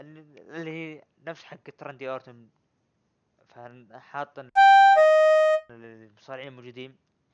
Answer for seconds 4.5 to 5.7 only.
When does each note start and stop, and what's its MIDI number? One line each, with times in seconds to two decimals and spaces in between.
4.57 4.93 79
4.97 5.54 75